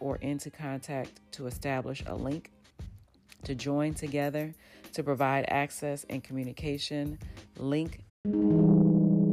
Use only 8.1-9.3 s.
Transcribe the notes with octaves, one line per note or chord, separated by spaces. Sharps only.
G#3
D#4
G#3
E3
G3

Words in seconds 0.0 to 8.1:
or into contact to establish a link, to join together, to provide access and communication, link